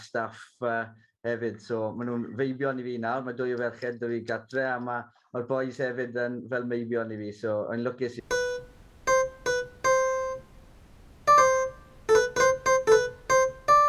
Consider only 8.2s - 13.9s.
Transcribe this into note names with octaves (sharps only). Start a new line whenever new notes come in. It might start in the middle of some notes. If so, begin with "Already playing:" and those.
B4
C5
B4
C5
D5
C5
A4
B4
B4
C5
C5
A4
B4
C5
D5